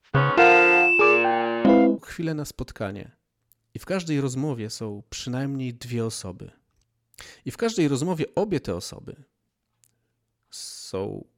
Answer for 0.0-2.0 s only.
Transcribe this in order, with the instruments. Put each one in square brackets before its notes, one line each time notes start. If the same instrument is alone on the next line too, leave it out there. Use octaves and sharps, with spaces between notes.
[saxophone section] G#2 B3 C#4 [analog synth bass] C#3 [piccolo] C#6
[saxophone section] D3 F3 [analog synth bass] F4 [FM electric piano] A#4 F5 F#5 [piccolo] E7
[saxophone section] A#2 [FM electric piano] G#4 D6
[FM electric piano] G5
[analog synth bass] G#3 [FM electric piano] C4 E4 B4 [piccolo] F5